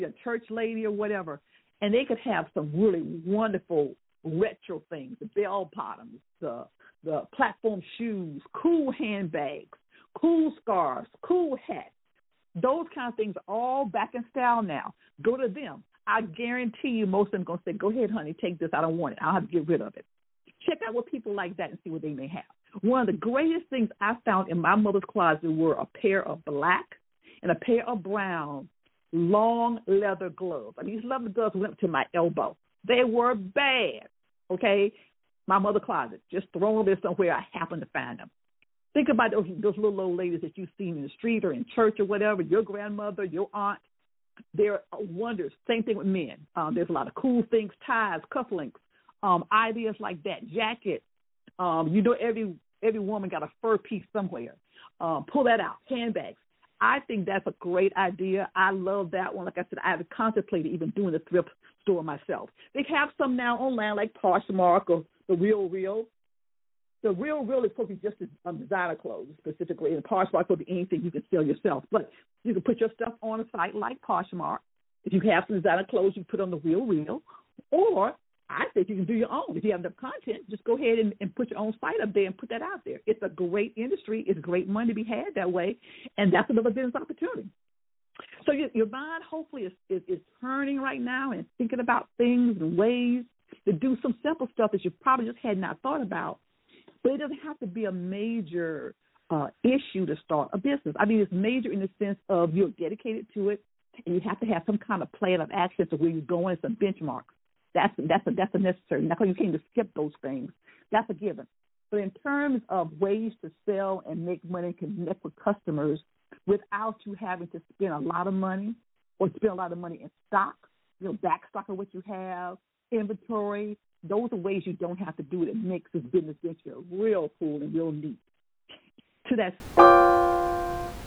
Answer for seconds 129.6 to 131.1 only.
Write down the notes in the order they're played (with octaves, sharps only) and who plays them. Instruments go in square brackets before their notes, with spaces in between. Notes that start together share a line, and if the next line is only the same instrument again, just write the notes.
[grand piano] F4 B4 C#5 G5 D6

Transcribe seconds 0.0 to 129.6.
be a church lady or whatever. And they could have some really wonderful retro things, the bell bottoms, the the platform shoes, cool handbags, cool scarves, cool hats. Those kind of things are all back in style now. Go to them. I guarantee you most of them going to say, go ahead, honey, take this. I don't want it. I'll have to get rid of it. Check out what people like that and see what they may have. One of the greatest things I found in my mother's closet were a pair of black and a pair of brown long leather gloves. I mean, these leather gloves went to my elbow. They were bad, okay? my mother closet, just thrown there somewhere I happen to find them. Think about those those little old ladies that you've seen in the street or in church or whatever, your grandmother, your aunt. They're wonders. Same thing with men. Um, there's a lot of cool things, ties, cufflinks, um, ideas like that, jackets. Um, you know, every every woman got a fur piece somewhere. Um, pull that out. Handbags. I think that's a great idea. I love that one. Like I said, I have contemplated even doing the thrift store myself. They have some now online like Poshmark or the Real Real. The Real Real is supposed to be just um, designer clothes specifically, and Poshmark could be anything you can sell yourself. But you can put your stuff on a site like Poshmark. If you have some designer clothes, you put on the Real Real. Or I think you can do your own. If you have enough content, just go ahead and, and put your own site up there and put that out there. It's a great industry. It's great money to be had that way, and that's another business opportunity. So your, your mind hopefully is, is, is turning right now and thinking about things and ways to do some simple stuff that you probably just had not thought about. But it doesn't have to be a major uh, issue to start a business. I mean, it's major in the sense of you're dedicated to it, and you have to have some kind of plan of action to where you're going, some benchmarks. That's that's a that's a necessary. Not you can't just skip those things. That's a given. But in terms of ways to sell and make money, and connect with customers without you having to spend a lot of money or spend a lot of money in stock, you know, back stock of what you have, inventory, those are ways you don't have to do it. It makes this business venture real cool and real neat. To that